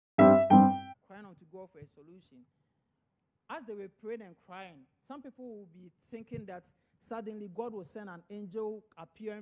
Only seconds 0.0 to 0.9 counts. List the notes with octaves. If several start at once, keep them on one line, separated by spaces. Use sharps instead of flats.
G2 G3 C4 E5
G2 G3 C4 G5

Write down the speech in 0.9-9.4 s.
crying unto God for a solution. As they were praying and crying, some people will be thinking that suddenly God will send an angel appearing